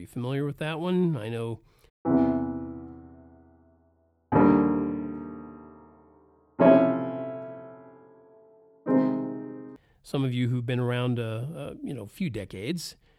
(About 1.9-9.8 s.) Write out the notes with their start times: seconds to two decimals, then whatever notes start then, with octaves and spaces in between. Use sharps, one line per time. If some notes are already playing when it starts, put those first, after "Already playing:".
2.05 E2 C3 E3
4.32 D#2 D3 G3 A#3
6.59 C3 F3 A3 C#4 E4
8.86 C3 D#3 G#3 C4 D#4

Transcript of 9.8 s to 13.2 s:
some of you who've been around a, a you know, few decades,